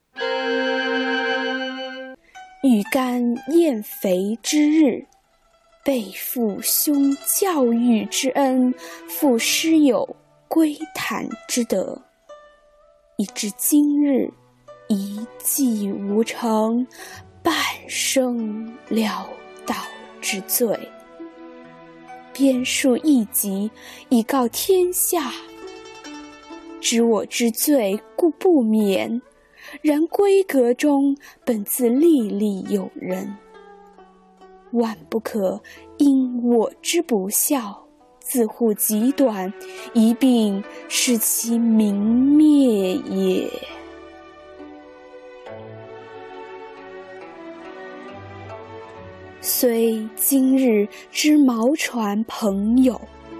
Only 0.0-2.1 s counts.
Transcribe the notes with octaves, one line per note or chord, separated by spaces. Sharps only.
C4 A#4 C5 G5 F#6 G#6